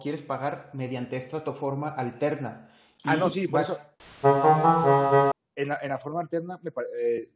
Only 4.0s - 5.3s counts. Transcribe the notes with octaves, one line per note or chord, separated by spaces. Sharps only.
C#3
D#3
E3
C#3
C#3